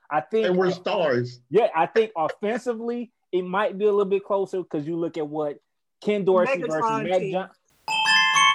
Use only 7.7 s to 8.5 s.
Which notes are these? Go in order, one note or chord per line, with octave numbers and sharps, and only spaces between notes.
A5 E7 G7
C6 G#6 A6 E7 G7
C7
C6 C#6 C#7 G7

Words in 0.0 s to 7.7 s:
I think and were stars. Yeah, I think offensively it might be a little bit closer because you look at what Ken Dorsey versus Mac, jo-